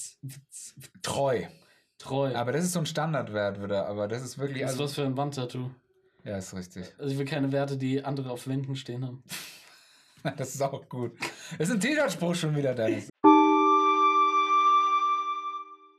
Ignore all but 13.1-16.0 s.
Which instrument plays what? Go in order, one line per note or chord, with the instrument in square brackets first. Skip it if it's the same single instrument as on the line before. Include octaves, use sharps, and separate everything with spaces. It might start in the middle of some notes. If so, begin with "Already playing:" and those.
[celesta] D#4 G4 A5 [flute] D6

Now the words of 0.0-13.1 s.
Treu. Treu. Aber das ist so ein Standardwert wieder, aber das ist wirklich. das ist Also, was für ein Wandtattoo. ja, ist richtig. Also ich will keine Werte, die andere auf Wänden stehen haben. Das ist auch gut. Das ist ein T-Shirt-Spruch schon wieder, Dennis.